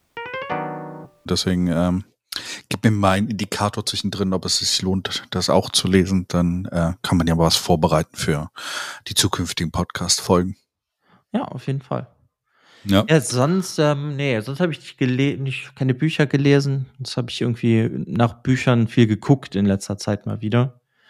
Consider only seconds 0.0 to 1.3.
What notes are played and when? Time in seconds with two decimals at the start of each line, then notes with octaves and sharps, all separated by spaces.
0.17 A#4
0.26 B4
0.34 C5
0.42 C#5
0.50 D#3 F#3 B3 D4 D5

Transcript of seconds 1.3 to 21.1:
Deswegen ähm, gib mir mal einen Indikator zwischendrin, ob es sich lohnt, das auch zu lesen. Dann äh, kann man ja mal was vorbereiten für die zukünftigen Podcast-Folgen. Ja, auf jeden Fall. Ja. Ja, sonst, ähm, nee, sonst habe ich nicht keine Bücher gelesen. Sonst habe ich irgendwie nach Büchern viel geguckt in letzter Zeit mal wieder.